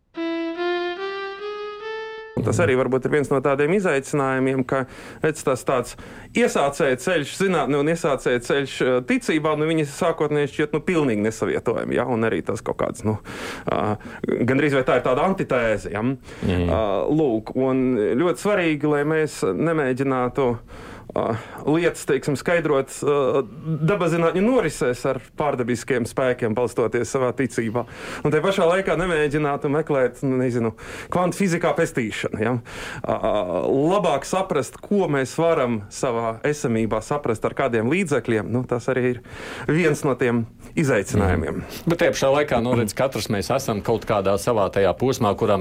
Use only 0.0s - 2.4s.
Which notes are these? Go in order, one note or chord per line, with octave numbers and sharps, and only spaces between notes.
E4
F4
G4
G#4
A4